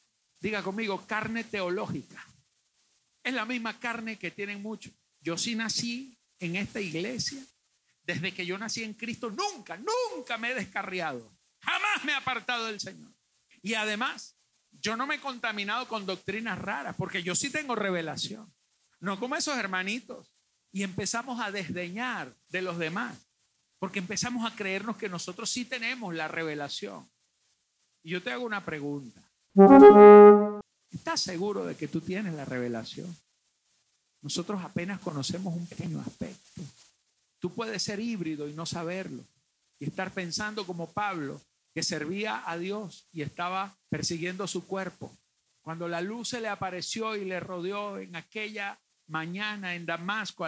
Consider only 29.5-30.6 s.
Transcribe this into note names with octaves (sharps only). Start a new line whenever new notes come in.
G3
C#4
G#4
G#3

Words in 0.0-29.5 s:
Diga conmigo, carne teológica. Es la misma carne que tienen muchos. Yo sí nací en esta iglesia. Desde que yo nací en Cristo, nunca, nunca me he descarriado. Jamás me he apartado del Señor. Y además, yo no me he contaminado con doctrinas raras, porque yo sí tengo revelación. No como esos hermanitos. Y empezamos a desdeñar de los demás, porque empezamos a creernos que nosotros sí tenemos la revelación. Y yo te hago una pregunta.